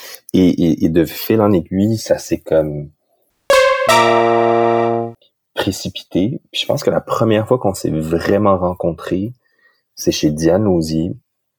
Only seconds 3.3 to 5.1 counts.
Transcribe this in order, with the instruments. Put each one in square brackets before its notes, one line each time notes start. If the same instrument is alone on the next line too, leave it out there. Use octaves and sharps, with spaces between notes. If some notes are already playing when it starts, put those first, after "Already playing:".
[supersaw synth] C5 C#5
[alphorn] A#2 [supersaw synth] E5 A#5 D6